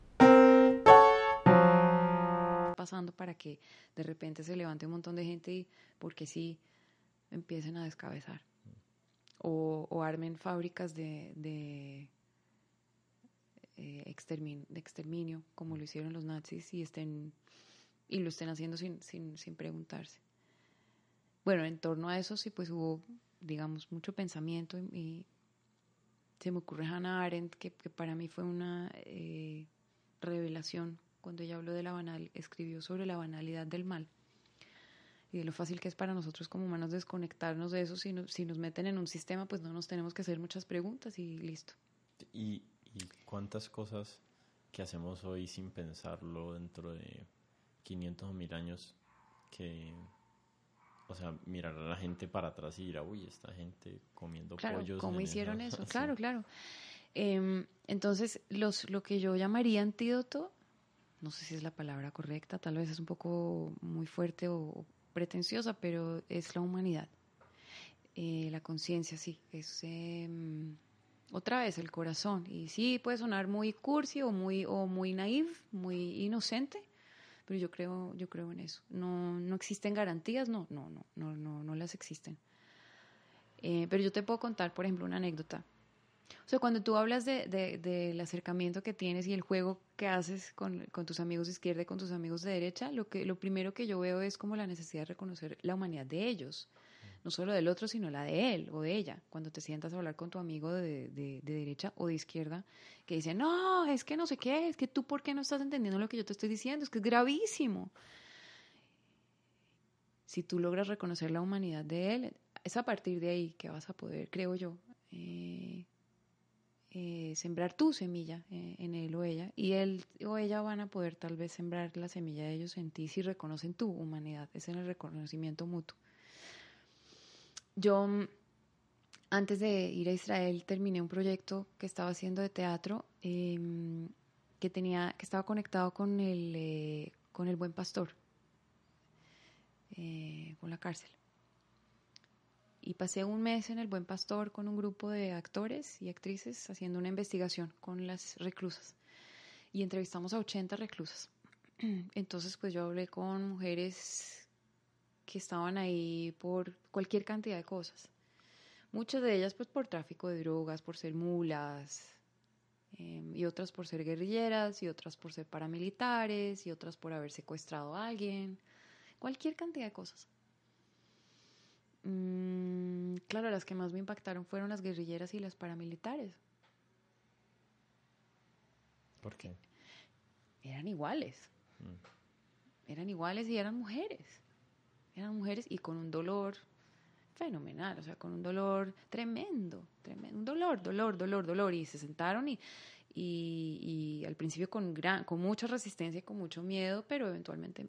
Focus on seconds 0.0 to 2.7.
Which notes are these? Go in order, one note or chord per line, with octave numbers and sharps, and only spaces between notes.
C4 A#4
A4 C#5 F#5
F3 F#3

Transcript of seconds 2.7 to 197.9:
pasando para que de repente se levante un montón de gente y porque sí empiecen a descabezar. O, armen fábricas de, eh, exterminio, de exterminio, como lo hicieron los nazis, y estén y lo estén haciendo sin, sin, sin preguntarse. Bueno, en torno a eso sí pues hubo, digamos, mucho pensamiento y se me ocurre Hannah Arendt, que, para mí fue una eh, revelación cuando ella habló de la banal, escribió sobre la banalidad del mal y de lo fácil que es para nosotros como humanos desconectarnos de eso. Si, si nos meten en un sistema, pues no nos tenemos que hacer muchas preguntas y listo. ¿Y, y cuántas cosas que hacemos hoy sin pensarlo dentro de 500 o 1000 años que o sea, mirar a la gente para atrás y dirá, uy, esta gente comiendo claro, pollos. ¿Cómo hicieron eso? Claro, claro. Em, entonces, los, lo que yo llamaría antídoto, no sé si es la palabra correcta, tal vez es un poco muy fuerte o pretenciosa, pero es la humanidad. Eh, la conciencia, sí, es em, otra vez el corazón. Y sí, puede sonar muy cursi o muy, o muy naive, muy inocente, pero yo creo, yo creo en eso. No, no existen garantías, no, no, no, no, no, no las existen. Eh, pero yo te puedo contar, por ejemplo, una anécdota. O sea, cuando tú hablas de, del acercamiento que tienes y el juego que haces con, con, tus amigos de izquierda y con tus amigos de derecha, lo, que, lo primero que yo veo es como la necesidad de reconocer la humanidad de ellos no solo del otro, sino la de él o de ella. Cuando te sientas a hablar con tu amigo de, de, derecha o de izquierda, que dice, no, es que no sé qué, es que tú por qué no estás entendiendo lo que yo te estoy diciendo, es que es gravísimo. Si tú logras reconocer la humanidad de él, es a partir de ahí que vas a poder, creo yo, eh, eh, sembrar tu semilla eh, en él o ella y él o ella van a poder tal vez sembrar la semilla de ellos en ti si reconocen tu humanidad, es en el reconocimiento mutuo. Yo, antes de ir a Israel, terminé un proyecto que estaba haciendo de teatro em, que, tenía, que estaba conectado con el, eh, con el buen pastor, con la cárcel. Y pasé un mes en el Buen Pastor con un grupo de actores y actrices haciendo una investigación con las reclusas. Y entrevistamos a 80 reclusas. Entonces, pues yo hablé con mujeres que estaban ahí por cualquier cantidad de cosas. Muchas de ellas pues por tráfico de drogas, por ser mulas, em, y otras por ser guerrilleras, y otras por ser paramilitares, y otras por haber secuestrado a alguien, cualquier cantidad de cosas. Mm, claro, las que más me impactaron fueron las guerrilleras y las paramilitares. ¿Por qué? Eran iguales. Mm. Eran iguales y eran mujeres. Eran mujeres y con un dolor fenomenal, o sea, con un dolor tremendo, tremendo, un dolor, dolor, dolor, dolor. Y se sentaron y, y, al principio con, gran, con mucha resistencia y con mucho miedo, pero eventualmente